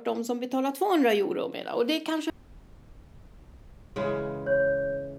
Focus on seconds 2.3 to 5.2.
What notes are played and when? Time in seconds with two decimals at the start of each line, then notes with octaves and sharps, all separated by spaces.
3.96 C#3 E3 G#3
4.46 C#5 G6